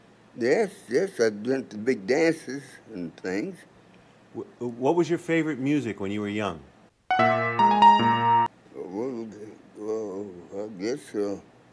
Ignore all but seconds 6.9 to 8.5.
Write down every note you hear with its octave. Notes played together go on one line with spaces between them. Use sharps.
F#5
A#2 E5
G#3 A#5
G#5
A#5
A#2